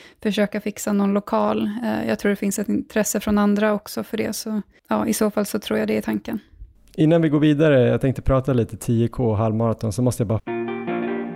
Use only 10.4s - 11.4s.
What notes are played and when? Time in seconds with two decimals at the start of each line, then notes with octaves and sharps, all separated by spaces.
10.47 A#2 F4
10.68 G4
10.87 F3 A#3 D4 F4
11.02 F4
11.08 G4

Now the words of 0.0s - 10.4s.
försöka fixa någon lokal. Eh, jag tror det finns ett intresse från andra också för det, så ja, i så fall så tror jag det är tanken. Innan vi går vidare, jag tänkte prata lite 10K och halvmaraton, så måste jag bara